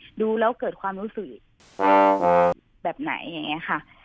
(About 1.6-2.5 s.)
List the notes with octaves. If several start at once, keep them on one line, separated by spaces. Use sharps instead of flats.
G2
F2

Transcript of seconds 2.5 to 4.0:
แบบไหนอย่างเงี้ยค่ะ